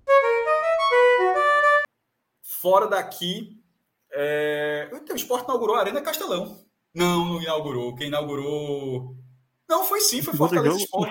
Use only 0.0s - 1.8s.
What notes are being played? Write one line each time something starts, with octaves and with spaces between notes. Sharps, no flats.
C#5
A#4
D#5
E5
C#6
B4
F#4
D5
D5